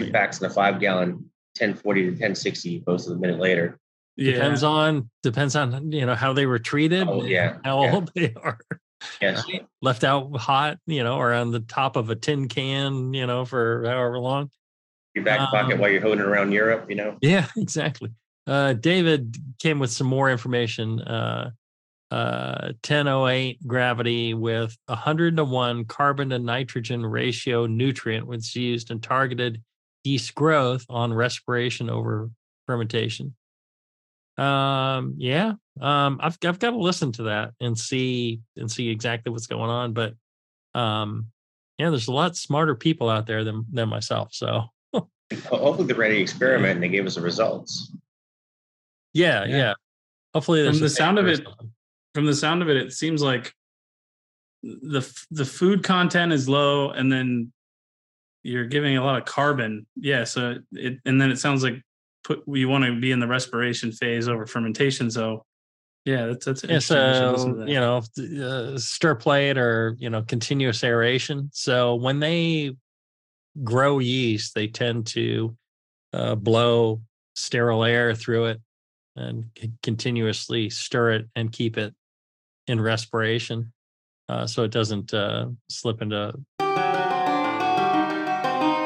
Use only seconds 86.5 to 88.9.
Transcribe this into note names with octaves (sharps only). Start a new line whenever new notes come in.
G4
F#3
F#3
C4
D4
A2
F#4
G3
D#4
G3
F#4
C4
D#4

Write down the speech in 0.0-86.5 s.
Two yeah. packs in a five gallon, 1040 to 1060, posted a minute later. Yeah. depends on depends on you know how they were treated Oh, yeah, how yeah. old they are Yes. left out hot you know or on the top of a tin can you know for however long Your back pocket Um, while you're holding around Europe, you know? Yeah, exactly. Uh, David came with some more information. Uh, uh, 1008 gravity with 100 to 1 carbon to nitrogen ratio nutrient was used and targeted yeast growth on respiration over fermentation. Um, yeah, um, I've I've got to listen to that and see and see exactly what's going on. But um, yeah, there's a lot smarter people out there than than myself. So Hopefully, they're ready to experiment and they gave us the results. Yeah, Yeah. yeah. Hopefully, From the sound of it- something. From the sound of it, it seems like the the food content is low, and then you're giving a lot of carbon. Yeah, so it and then it sounds like put you want to be in the respiration phase over fermentation. So yeah, that's that's Yeah, interesting. I should listen so you know, uh, stir plate or you know, continuous aeration. So when they grow yeast, they tend to uh, blow sterile air through it and c- continuously stir it and keep it in respiration, uh, so it doesn't uh, slip into